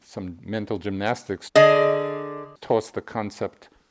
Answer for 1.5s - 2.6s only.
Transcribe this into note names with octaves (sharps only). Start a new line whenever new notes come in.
D3 G#4 D5 D#5